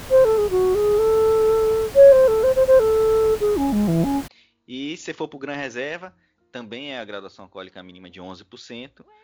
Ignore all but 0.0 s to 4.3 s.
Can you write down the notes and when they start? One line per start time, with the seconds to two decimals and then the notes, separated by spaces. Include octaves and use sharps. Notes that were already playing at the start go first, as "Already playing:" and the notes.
0.10 C5
0.24 A4
0.37 G#4
0.50 F#4
0.74 G#4
0.98 A4
1.95 C#5
2.12 C5
2.27 A4
2.43 C5
2.55 C5
2.67 C5
2.79 A4
3.40 G#4
3.56 C#4
3.72 G#3
3.87 E3
4.04 C#4